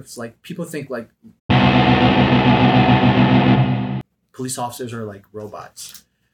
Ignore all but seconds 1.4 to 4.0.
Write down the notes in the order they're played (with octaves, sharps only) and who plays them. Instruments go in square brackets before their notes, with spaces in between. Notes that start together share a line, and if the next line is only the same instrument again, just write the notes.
[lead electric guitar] C2 B2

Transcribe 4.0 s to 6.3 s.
police officers are like robots.